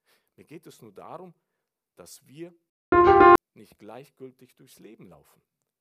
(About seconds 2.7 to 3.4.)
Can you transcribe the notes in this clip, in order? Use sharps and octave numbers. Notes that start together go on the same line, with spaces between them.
F4
G4
F4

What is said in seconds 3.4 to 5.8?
nicht gleichgültig durchs Leben laufen.